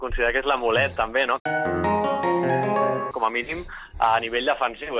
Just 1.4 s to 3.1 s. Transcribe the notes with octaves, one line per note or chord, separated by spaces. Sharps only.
D#3 F#5
F2
G#3 A#5
C#4
F3 A#5
C3
G#5
G#3
C#5
C3